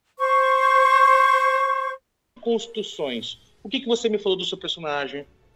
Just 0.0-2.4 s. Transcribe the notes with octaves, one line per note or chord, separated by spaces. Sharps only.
C5 C#6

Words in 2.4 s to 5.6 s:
construções. O que, que você me falou do seu personagem? O